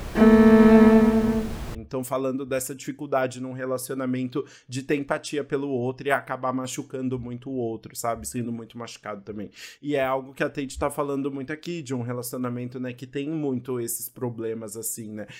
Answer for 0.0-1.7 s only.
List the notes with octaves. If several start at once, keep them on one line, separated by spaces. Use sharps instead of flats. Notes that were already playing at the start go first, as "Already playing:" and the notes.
A3 A#3